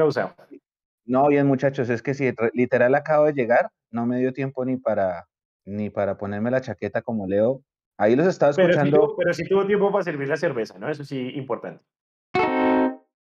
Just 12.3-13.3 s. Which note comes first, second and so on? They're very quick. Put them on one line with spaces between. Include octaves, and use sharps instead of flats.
F#4 A4 D#4 C4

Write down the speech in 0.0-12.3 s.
causa? No, bien, muchachos, es que si literal acabo de llegar, no me dio tiempo ni para ni para ponerme la chaqueta como Leo Ahí los estaba escuchando. Pero sí, tuvo tiempo para servir la cerveza, ¿no? Eso sí, importante.